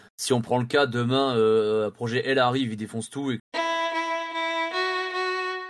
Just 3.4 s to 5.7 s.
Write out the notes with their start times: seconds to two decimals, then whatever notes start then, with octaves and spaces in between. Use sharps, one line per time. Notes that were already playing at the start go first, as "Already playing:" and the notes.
3.53 E4
3.93 E4
4.33 E4
4.73 F#4
5.13 F#4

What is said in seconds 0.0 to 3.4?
si on prend le cas demain, euh, un projet L arrive, il défonce tout et